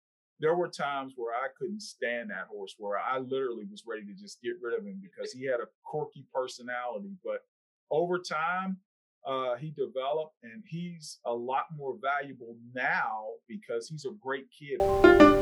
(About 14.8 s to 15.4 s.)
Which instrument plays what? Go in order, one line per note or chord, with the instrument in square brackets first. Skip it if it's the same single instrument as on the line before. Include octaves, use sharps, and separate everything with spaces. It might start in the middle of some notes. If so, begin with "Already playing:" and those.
Already playing: [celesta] G4 D5 G5
C6
[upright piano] F4 [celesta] G4
[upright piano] D4 [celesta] D5